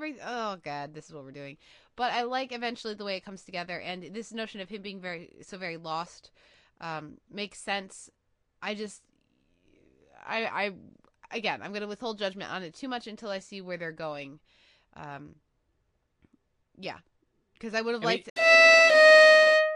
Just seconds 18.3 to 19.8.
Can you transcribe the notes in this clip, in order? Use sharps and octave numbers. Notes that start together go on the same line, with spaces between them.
E5
D#5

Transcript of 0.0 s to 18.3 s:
Bring- oh god, this is what we're doing. But I like eventually the way it comes together, and this notion of him being very so very lost um, makes sense. I just, I, I, again, I'm going to withhold judgment on it too much until I see where they're going. Um, yeah, because I would have liked.